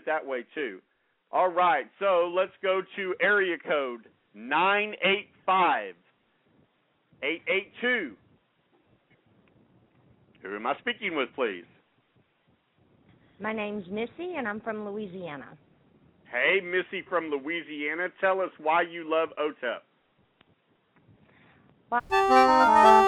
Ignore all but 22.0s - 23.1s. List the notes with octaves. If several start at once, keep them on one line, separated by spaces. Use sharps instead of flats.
G4 A5
C4
G5
D#4
F5
A3
D#5
G4 E5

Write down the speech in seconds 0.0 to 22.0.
that way too. All right, so let's go to area code 985 882. Who am I speaking with, please? My name's Missy, and I'm from Louisiana. Hey, Missy from Louisiana. Tell us why you love OTEP. Well,